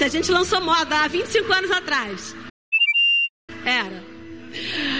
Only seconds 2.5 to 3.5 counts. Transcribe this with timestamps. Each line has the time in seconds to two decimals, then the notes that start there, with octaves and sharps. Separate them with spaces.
2.73 E7
2.80 F7
2.87 D7
2.94 F7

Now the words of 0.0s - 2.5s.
A gente lançou moda há 25 anos atrás.